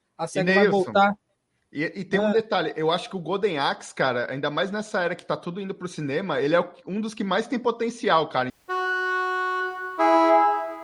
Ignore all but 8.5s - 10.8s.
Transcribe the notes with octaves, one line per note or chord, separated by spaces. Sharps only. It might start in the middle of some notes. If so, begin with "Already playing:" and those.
F#4
E4 G#4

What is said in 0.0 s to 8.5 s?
A série vai voltar. E, e, tem é. um detalhe, eu acho que o Golden Axe, cara, ainda mais nessa era que tá tudo indo pro cinema, ele é um dos que mais tem potencial, cara.